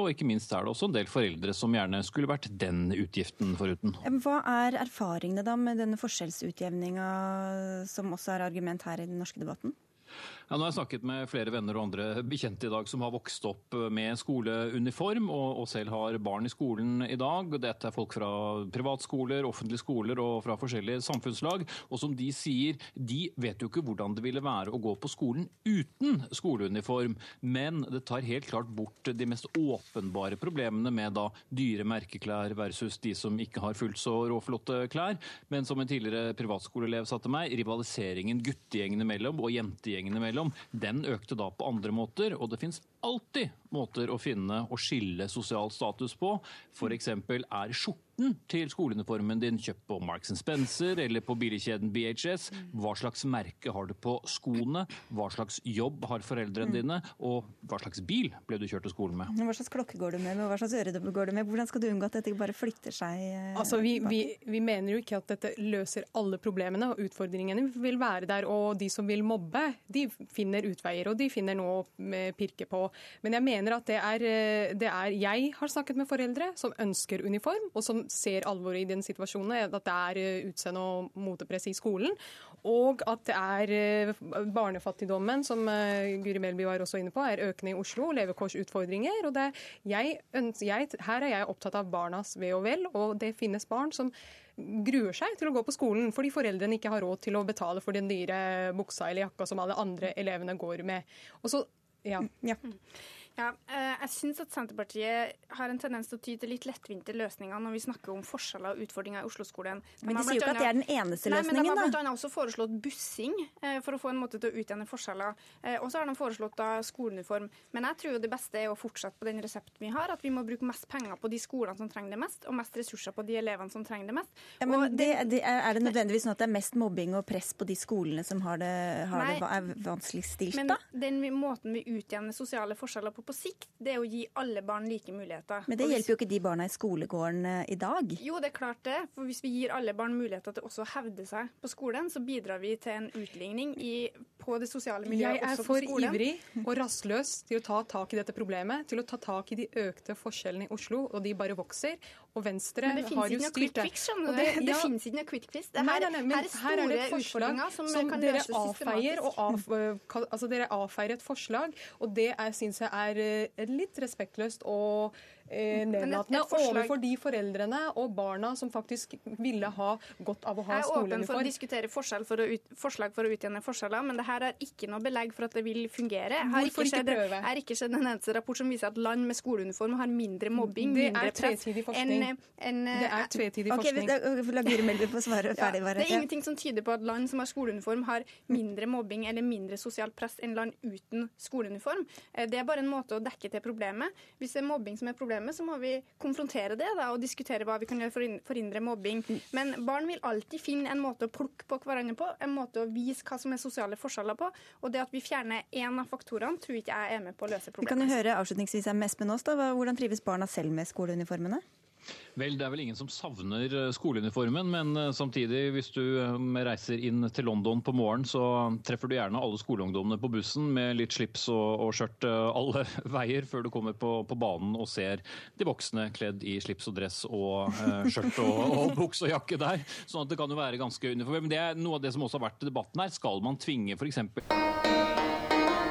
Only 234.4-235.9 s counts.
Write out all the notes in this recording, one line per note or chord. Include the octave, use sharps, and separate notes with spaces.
D#4
A#3 D#4
D#3
D#3 D#4
F4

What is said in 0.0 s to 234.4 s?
Og ikke minst er det også en del foreldre som gjerne skulle vært den utgiften foruten. Hva er erfaringene da med denne forskjellsutjevninga, som også er argument her i den norske debatten? Ja, nå har jeg snakket med flere venner og andre bekjente i dag som har vokst opp med skoleuniform og, og, selv har barn i skolen i dag. Dette er folk fra privatskoler, offentlige skoler og fra forskjellige samfunnslag. Og som de sier, de vet jo ikke hvordan det ville være å gå på skolen uten skoleuniform. Men det tar helt klart bort de mest åpenbare problemene med da dyre merkeklær versus de som ikke har fullt så råflotte klær. Men som en tidligere privatskoleelev sa til meg, rivaliseringen guttegjengene mellom og jentegjengene mellom imellom, den økte da på andre måter. Og det finnes alltid måter å finne og skille sosial status på. F.eks. er skjorten til skoleuniformen din kjøpt på Marks Spencer eller på billigkjeden BHS? Hva slags merke har du på skoene? Hva slags jobb har foreldrene mm. dine? Og hva slags bil ble du kjørt til skolen med? Hva slags klokke går du med, hva slags øredobber går du med? Hvordan skal du unngå at dette bare flytter seg? Eh, altså, vi, vi, vi, mener jo ikke at dette løser alle problemene, og utfordringene vil være der. Og de som vil mobbe, de finner utveier, og de finner noe å pirke på. Men jeg mener at det er, eh, det er Jeg har snakket med foreldre som ønsker uniform, og som ser alvoret i den situasjonen, at det er eh, utseende og motepress i skolen. Og at det er eh, barnefattigdommen, som Guri Melby var også inne på, er økende i Oslo. Levekårsutfordringer. og det, jeg, jeg, Her er jeg opptatt av barnas ve og vel, og det finnes barn som gruer seg til å gå på skolen fordi foreldrene ikke har råd til å betale for den dyre buksa eller jakka som alle andre elevene går med. Og så, ja. ja. Ja, eh, jeg syns at Senterpartiet har en tendens til å ty til litt lettvinte løsninger når vi snakker om forskjeller og utfordringer i Oslo-skolen. Men de sier jo ikke at det er den eneste løsningen, da. De har bl.a. også foreslått bussing eh, for å få en måte til å utjevne forskjeller. Eh, og så har de foreslått da skoleuniform. Men jeg tror jo det beste er å fortsette på den resepten vi har, at vi må bruke mest penger på de skolene som trenger det mest, og mest ressurser på de elevene som trenger det mest. Ja, men det, det, er det nødvendigvis sånn at det er mest mobbing og press på de skolene som har det, har nei, det er vanskeligst stilt, da? Men den måten vi utjevner sosiale forskjeller på på sikt, det er å gi alle barn like muligheter. Men det hjelper jo ikke de barna i skolegården eh, i dag? Jo, det er klart det. For hvis vi gir alle barn muligheter til også å hevde seg på skolen, så bidrar vi til en utligning i, på det sosiale miljøet også på skolen. Jeg er for ivrig og rastløs til å ta tak i dette problemet, til å ta tak i de økte forskjellene i Oslo, og de bare vokser. Og Venstre har jo styrt det. Men det, det, det finnes ikke noe quick fix. Det her, nei, nei, nei, her er store utfordringer som, som dere avfeier. Og av, altså dere avfeier et forslag Og det syns jeg er litt respektløst og eh, nedlatende overfor de foreldrene og barna som faktisk ville ha godt av å ha skoleuniform. Jeg er åpen for å diskutere for å ut, forslag for å utjevne forskjeller, men det her er ikke noe belegg for at det vil fungere. Jeg har Hvorfor ikke, prøve? Jeg har ikke sett en eneste rapport som viser at land med skoleuniform har mindre mobbing, det mindre press enn en, Det er tvetydig forskning. Okay, la Guri Melby få svare ferdig. Ja, det er ingenting som tyder på at land som har skoleuniform, har mindre mobbing eller mindre sosialt press enn land uten skoleuniform. Eh, det er bare en måte å dekke til problemet. Hvis det er mobbing som er problemet, så må vi konfrontere det da, og diskutere hva vi kan gjøre for å forhindre mobbing. Men barn vil alltid finne en måte å plukke på hverandre på, en måte å vise hva som er sosiale forskjeller på. Og det at vi fjerner én av faktorene, tror ikke jeg er med på å løse problemet. Vi kan jo høre avslutningsvis med Espen Aas, hvordan trives barna selv med skoleuniformene? Vel, det er vel ingen som savner eh, skoleuniformen, men eh, samtidig, hvis du eh, reiser inn til London på morgenen, så treffer du gjerne alle skoleungdommene på bussen med litt slips og, og skjørt alle veier, før du kommer på, på, banen og ser de voksne kledd i slips og dress og eh, skjørt og, og buks og jakke der. Sånn at det kan jo være ganske uniform. Men det er noe av det som også har vært i debatten her. Skal man tvinge f.eks.